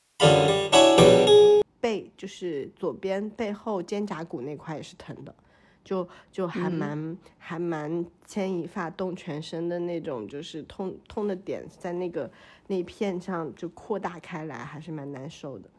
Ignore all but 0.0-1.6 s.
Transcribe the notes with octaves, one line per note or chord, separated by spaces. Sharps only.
F#2 D3 G3 F4 B5
G3
D4 E4 F#4 C#5 E5 G#5
A#1 B2 F#3 G3 G5 D6
G#4